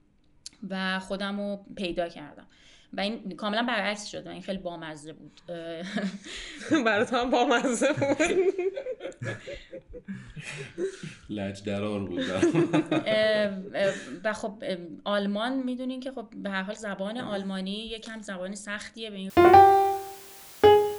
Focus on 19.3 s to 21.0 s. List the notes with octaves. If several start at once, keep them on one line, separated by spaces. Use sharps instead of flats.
F4
F#4
G4
G#4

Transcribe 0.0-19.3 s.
و خودم رو پیدا کردم. و این کاملا برعکس شد و این خیلی بامزه بود. تو هم بامزه بود. لج درار بود و خب آلمان می‌دونین که خب به هر حال زبان آلمانی یکم زبان سختیه به این